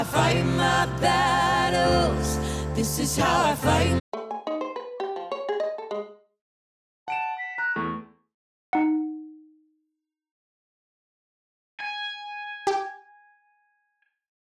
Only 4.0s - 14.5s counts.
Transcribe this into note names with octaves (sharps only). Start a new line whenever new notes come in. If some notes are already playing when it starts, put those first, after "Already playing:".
A3
G#5
D#4
C5
B4
G4
F3
C#5
G#4
D#5
A4
G#3
F#5 A5 D7 E7
B6
A#5 F#6
E2 A3 C#6
D#4 F#5
G#5
G4